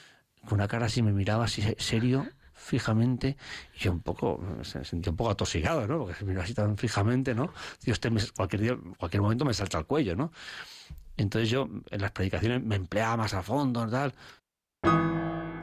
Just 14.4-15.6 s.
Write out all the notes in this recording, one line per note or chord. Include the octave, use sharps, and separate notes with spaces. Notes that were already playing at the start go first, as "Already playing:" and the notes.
G#1 E3 C#6 D#6